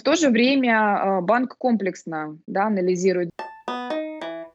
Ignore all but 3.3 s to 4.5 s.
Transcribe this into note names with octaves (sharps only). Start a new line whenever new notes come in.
A5
B3
D#4
E3